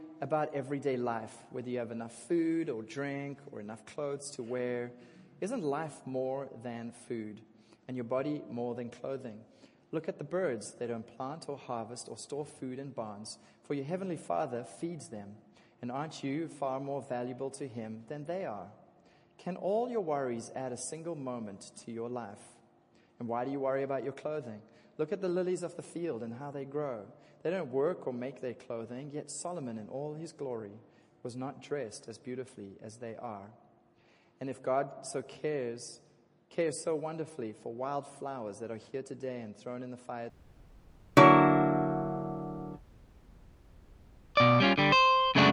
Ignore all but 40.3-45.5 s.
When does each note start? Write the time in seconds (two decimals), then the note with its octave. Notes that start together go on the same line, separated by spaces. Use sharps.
41.17 D3 F#3 A#3 E4
44.37 B2 D5
44.60 G3 C#4 F4
44.78 D3 G3
44.92 C5
45.35 F#2 C#3 G#3 A3 D4 F#4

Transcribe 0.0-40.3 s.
about everyday life, whether you have enough food or drink or enough clothes to wear. Isn't life more than food and your body more than clothing? Look at the birds. They don't plant or harvest or store food in barns, for your heavenly Father feeds them. And aren't you far more valuable to Him than they are? Can all your worries add a single moment to your life? And why do you worry about your clothing? Look at the lilies of the field and how they grow. They don't work or make their clothing, yet Solomon in all his glory was not dressed as beautifully as they are. And if God so cares, cares so wonderfully for wild flowers that are here today and thrown in the fire